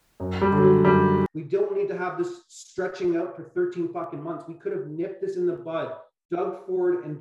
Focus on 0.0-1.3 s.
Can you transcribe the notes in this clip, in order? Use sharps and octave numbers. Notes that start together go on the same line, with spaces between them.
F#2
G3
D3 F#3
F#3
F#2 G3